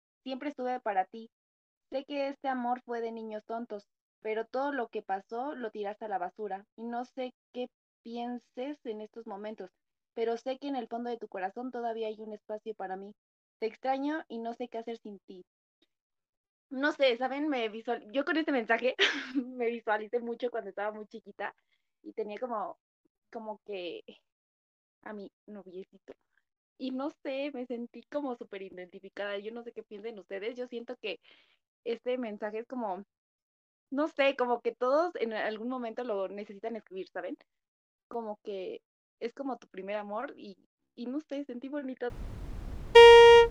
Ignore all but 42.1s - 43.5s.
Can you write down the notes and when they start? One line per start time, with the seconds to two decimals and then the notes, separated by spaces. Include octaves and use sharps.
42.96 A#4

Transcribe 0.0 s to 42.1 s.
siempre estuve para ti. Sé que este amor fue de niños tontos, pero todo lo que pasó lo tiraste a la basura y no sé qué pienses en estos momentos, pero sé que en el fondo de tu corazón todavía hay un espacio para mí. Te extraño y no sé qué hacer sin ti. No sé, ¿saben? Me visual... Yo con este mensaje me visualicé mucho cuando estaba muy chiquita y tenía como, como que a mi noviecito. Y no sé, me sentí como súper identificada. Yo no sé qué piensen ustedes. Yo siento que este mensaje es como, no sé, como que todos en algún momento lo necesitan escribir, ¿saben? Como que es como tu primer amor y, y no sé, sentí bonito